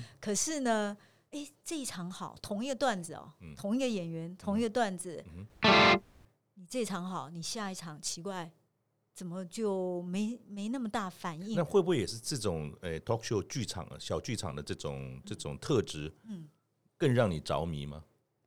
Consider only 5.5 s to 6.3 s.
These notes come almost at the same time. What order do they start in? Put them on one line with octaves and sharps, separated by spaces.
A3 G3 F4